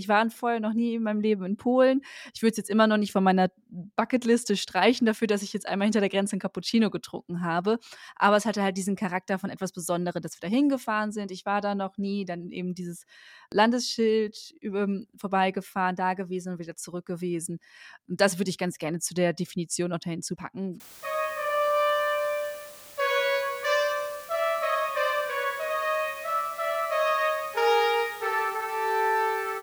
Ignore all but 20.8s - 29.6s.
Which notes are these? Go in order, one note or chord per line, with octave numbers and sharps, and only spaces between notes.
C#5 D#5
C5 D5
B4 C#5
C5 D5
D5 E5
C#5 D#5
C5 D5
B4 C#5
C#5 D#5
D5 E5
D5 E5
C#5 D#5
G#4 A#4
G4 A4
G4 A4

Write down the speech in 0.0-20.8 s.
Ich war vorher noch nie in meinem Leben in Polen. Ich würde es jetzt immer noch nicht von meiner Bucketliste streichen dafür, dass ich jetzt einmal hinter der Grenze ein Cappuccino getrunken habe. Aber es hatte halt diesen Charakter von etwas Besonderem, dass wir da hingefahren sind. Ich war da noch nie. Dann eben dieses Landesschild über, vorbeigefahren, da gewesen und wieder zurück gewesen. Und das würde ich ganz gerne zu der Definition noch dahin zu packen.